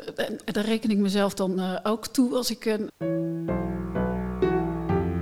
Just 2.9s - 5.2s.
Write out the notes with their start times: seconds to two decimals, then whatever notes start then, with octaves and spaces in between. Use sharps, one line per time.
3.01 E3 C#5
3.48 B1 C5
3.95 B1 B4
4.42 E3 F#4
4.89 F2 G4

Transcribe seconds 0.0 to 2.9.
en daar reken ik mezelf dan uh, ook toe als ik uh,